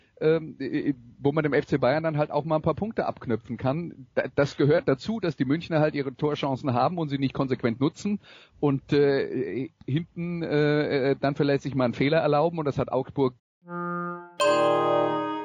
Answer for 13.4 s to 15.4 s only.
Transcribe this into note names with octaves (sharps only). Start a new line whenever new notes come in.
F3
A#2 D#3 D#4 G#4 D5 C6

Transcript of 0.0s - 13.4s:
wo man dem FC Bayern dann halt auch mal ein paar Punkte abknüpfen kann. Das gehört dazu, dass die Münchner halt ihre Torchancen haben und sie nicht konsequent nutzen und äh, hinten äh, dann vielleicht sich mal einen Fehler erlauben und das hat Augsburg